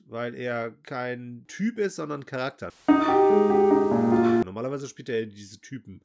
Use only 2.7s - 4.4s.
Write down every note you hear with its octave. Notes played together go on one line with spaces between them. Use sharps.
D#4
G4
G#3
G4
D#4
A#2
F4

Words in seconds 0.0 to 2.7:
Weil er kein Typ ist, sondern Charakter.